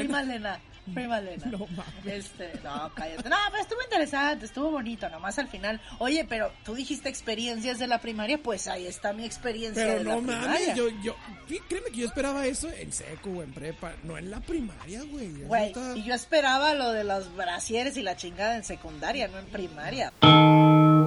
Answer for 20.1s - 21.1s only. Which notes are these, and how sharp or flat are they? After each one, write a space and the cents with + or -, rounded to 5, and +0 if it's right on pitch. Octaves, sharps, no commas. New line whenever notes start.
D#3 +0 A4 -15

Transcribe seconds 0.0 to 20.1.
Free Malena. Free Malena. No. Este, no, cállate. No, pero estuvo interesante, estuvo bonito, nomás al final. Oye, pero tú dijiste experiencias de la primaria, pues ahí está mi experiencia Pero de no la primaria. mames, yo, yo, créeme que yo esperaba eso en seco o en prepa, no en la primaria, güey. Güey, y yo esperaba lo de los brasieres y la chingada en secundaria, no en primaria.